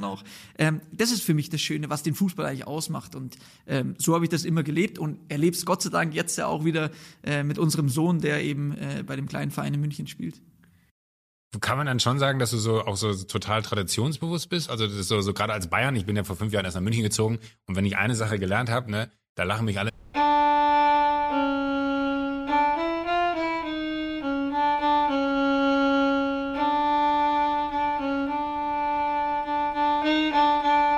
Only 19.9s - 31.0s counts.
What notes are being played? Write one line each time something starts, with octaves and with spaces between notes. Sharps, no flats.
D4
C#4
D4
E4
F4
E4
D#4
C#4
D4
D4
C#4
D4
D4
C#4
D4
D4
D4
D#4
D4
D4